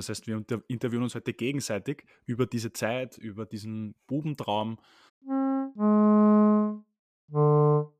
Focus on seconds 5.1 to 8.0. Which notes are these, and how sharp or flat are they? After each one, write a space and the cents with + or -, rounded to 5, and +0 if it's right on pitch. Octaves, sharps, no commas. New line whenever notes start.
C4 +45
G#3 +30
D3 +25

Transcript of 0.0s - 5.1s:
Das heißt, wir interviewen uns heute gegenseitig über diese Zeit, über diesen Bubentraum,